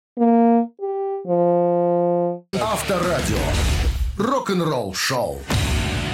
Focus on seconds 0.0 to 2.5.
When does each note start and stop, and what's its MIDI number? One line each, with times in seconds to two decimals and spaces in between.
0.18 0.60 58
0.81 1.18 67
1.27 2.33 53